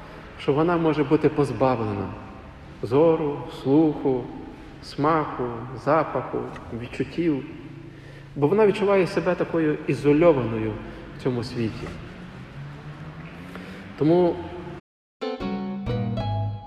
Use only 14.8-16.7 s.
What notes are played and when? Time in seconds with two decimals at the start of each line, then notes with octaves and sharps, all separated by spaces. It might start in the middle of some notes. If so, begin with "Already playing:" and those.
15.21 B3 C4 A4
15.40 C#3 F#3 G3 C#4 F#4
15.86 G2 A#2 A#3 D#4 B4
16.17 G#1 E5 G#5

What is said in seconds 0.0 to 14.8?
що вона може бути позбавлена зору, слуху, смаку, запаху, відчуттів, бо вона відчуває себе такою ізольованою в цьому світі. Тому,